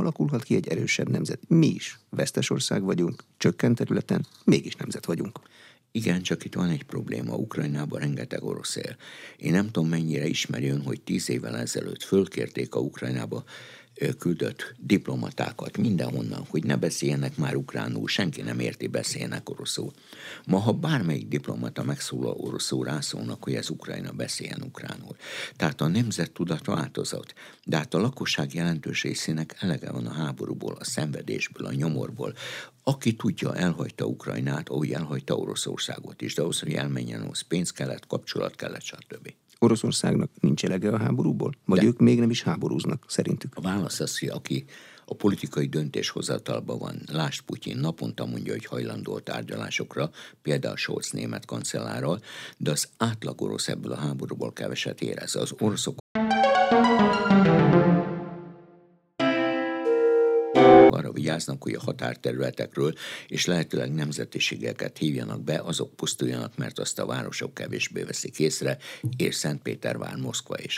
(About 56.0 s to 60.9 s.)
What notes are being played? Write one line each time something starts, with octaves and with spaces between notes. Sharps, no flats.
A3
G5
C#5
F#5
A#3
B5
G#3
F6
G3
E3
D3
F3
C4 E4
A#4
C3 B3 E4 G4 F#5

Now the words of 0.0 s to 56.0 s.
alakulhat ki egy erősebb nemzet. Mi is vesztes ország vagyunk, csökkent területen, mégis nemzet vagyunk. Igen, csak itt van egy probléma. Ukrajnában rengeteg orosz él. Én nem tudom, mennyire ismeri hogy tíz évvel ezelőtt fölkérték a Ukrajnába küldött diplomatákat mindenhonnan, hogy ne beszéljenek már ukránul, senki nem érti, beszélnek oroszul. Ma, ha bármelyik diplomata megszólal oroszul, rászólnak, hogy ez Ukrajna beszéljen ukránul. Tehát a nemzet tudat változott, de hát a lakosság jelentős részének elege van a háborúból, a szenvedésből, a nyomorból. Aki tudja, elhagyta Ukrajnát, ahogy elhagyta Oroszországot is, de ahhoz, hogy elmenjen, ahhoz pénz kellett, kapcsolat kellett, stb. Oroszországnak nincs elege a háborúból? Vagy De ők még nem is háborúznak, szerintük? A válasz az, hogy aki a politikai döntéshozatalban van, Lásd Putyin naponta mondja, hogy hajlandó tárgyalásokra, például Scholz német kancellárral, de az átlag orosz ebből a háborúból keveset érez. Az oroszok